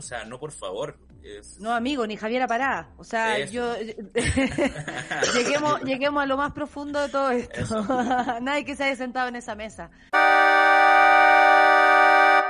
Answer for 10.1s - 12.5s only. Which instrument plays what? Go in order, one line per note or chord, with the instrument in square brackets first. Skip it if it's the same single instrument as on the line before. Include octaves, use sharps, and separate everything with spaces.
[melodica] D#4 G4 D5 F#5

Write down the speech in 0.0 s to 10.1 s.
O sea, no, por favor. Es- No, amigo, ni Javiera Pará. O sea, Eso. yo. lleguemos, lleguemos a lo más profundo de todo esto. Nadie que se haya sentado en esa mesa